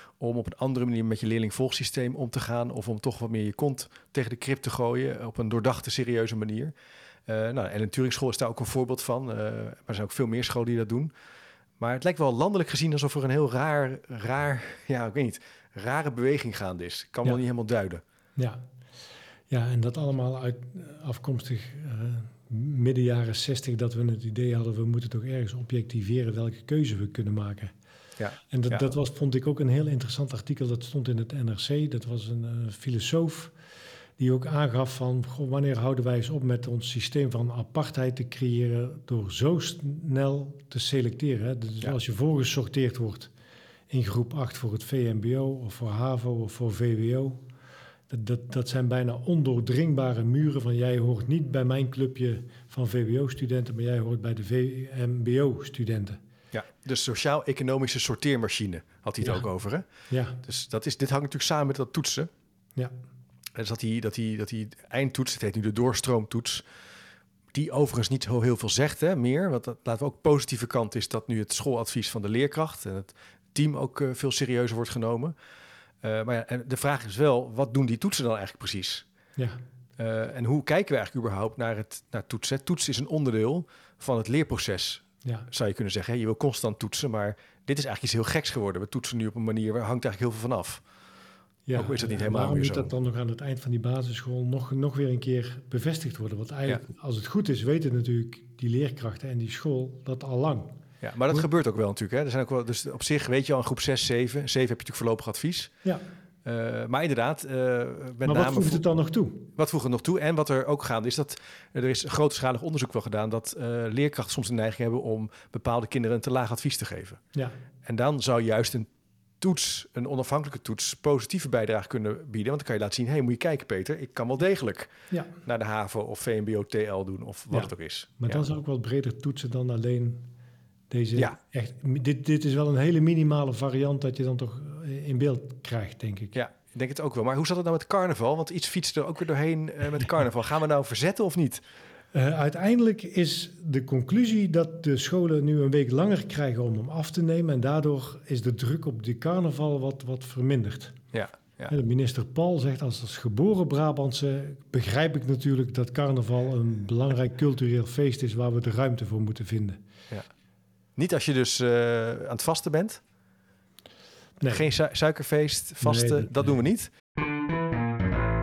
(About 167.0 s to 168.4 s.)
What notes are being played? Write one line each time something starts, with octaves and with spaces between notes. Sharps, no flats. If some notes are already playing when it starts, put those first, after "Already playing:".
D3
E3
A#2
F#2
A1